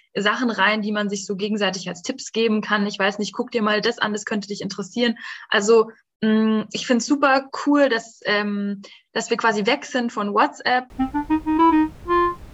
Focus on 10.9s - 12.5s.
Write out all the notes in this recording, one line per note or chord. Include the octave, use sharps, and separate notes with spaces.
C4
D4
D#4
D#4
E4
D#4
F4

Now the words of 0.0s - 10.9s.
Sachen rein, die man sich so gegenseitig als Tipps geben kann. Ich weiß nicht, guck dir mal das an, das könnte dich interessieren. Also mm, ich finde es super cool, dass, ähm, dass wir quasi weg sind von WhatsApp.